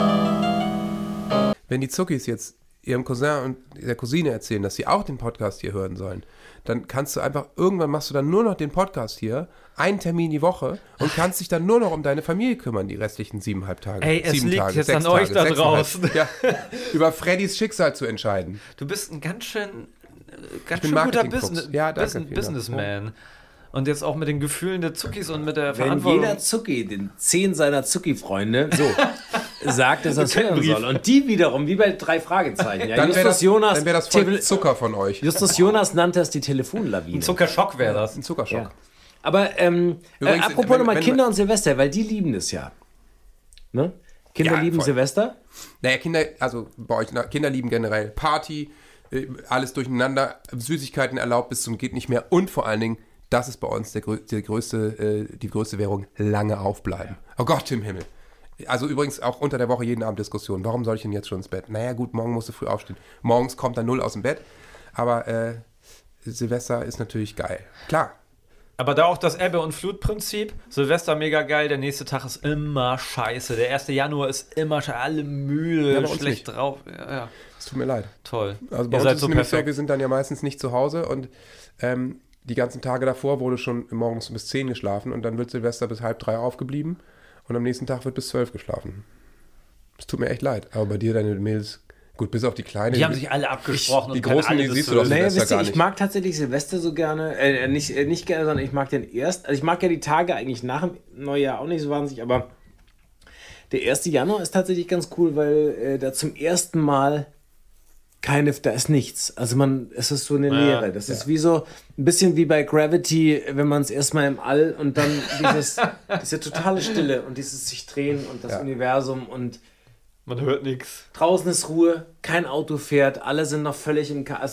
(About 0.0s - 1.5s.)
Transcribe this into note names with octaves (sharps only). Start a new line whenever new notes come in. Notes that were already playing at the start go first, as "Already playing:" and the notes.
Already playing: G2 E3 G#3 B3 E4
D5
E5
F5
F#5
C3 D#3 G#3 C#4